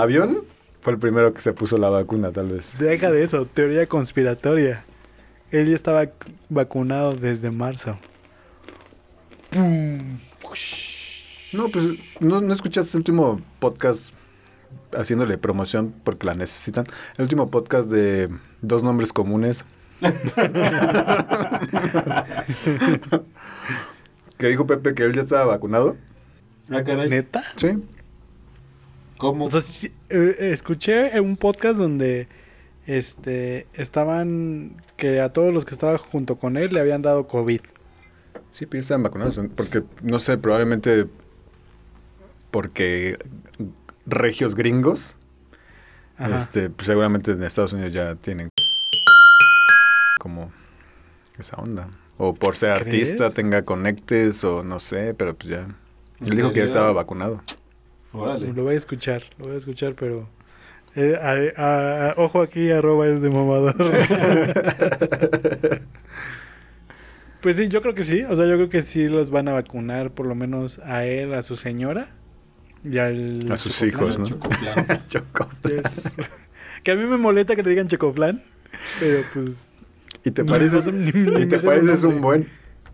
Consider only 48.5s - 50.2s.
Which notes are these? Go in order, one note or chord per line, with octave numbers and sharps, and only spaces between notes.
G7
F#7
F6
D#7
G#6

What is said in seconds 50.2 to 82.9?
como esa onda. O por ser ¿Crees? artista tenga conectes o no sé, pero pues ya. ¿En Él dijo que ya estaba vacunado. Órale. Lo voy a escuchar, lo voy a escuchar, pero... eh, a- a- a- ojo aquí, arroba es de mamador. pues sí, yo creo que sí. O sea, yo creo que sí los van a vacunar, por lo menos a él, a su señora. Y al A sus hijos, ¿no? Que a mí me molesta que le digan Chocoflan, pero pues... Y te pareces, me- y me te pareces un buen.